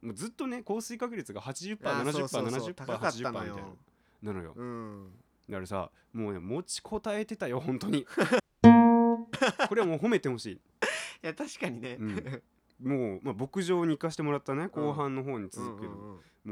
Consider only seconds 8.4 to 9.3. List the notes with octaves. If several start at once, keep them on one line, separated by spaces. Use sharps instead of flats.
A#3